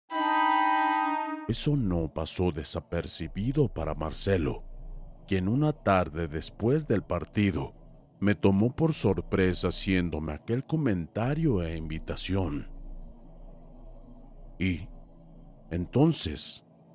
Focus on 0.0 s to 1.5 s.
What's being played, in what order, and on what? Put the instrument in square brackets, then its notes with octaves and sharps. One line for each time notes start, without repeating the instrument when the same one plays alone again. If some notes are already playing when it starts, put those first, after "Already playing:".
[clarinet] D4 [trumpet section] D#4 [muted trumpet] G5 [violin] B5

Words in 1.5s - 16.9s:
eso no pasó desapercibido para Marcelo, quien una tarde después del partido me tomó por sorpresa haciéndome aquel comentario e invitación. Y, entonces,